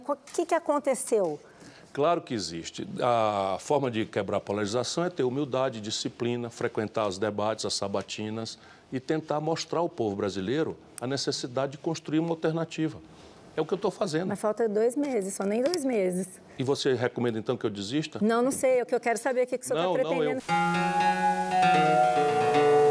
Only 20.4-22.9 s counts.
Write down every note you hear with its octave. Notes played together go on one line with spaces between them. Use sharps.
F3 G#5
F#3
F#3
F#3 F#5
F3
D#3
F3
F3
D3
A#2
B2
D3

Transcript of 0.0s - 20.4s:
O que, que aconteceu? Claro que existe. A forma de quebrar a polarização é ter humildade, disciplina, frequentar os debates, as sabatinas e tentar mostrar ao povo brasileiro a necessidade de construir uma alternativa. É o que eu estou fazendo. Mas falta dois meses, só nem dois meses. E você recomenda então que eu desista? Não, não sei. O que eu quero saber é o que, que o senhor está não, eu pretendendo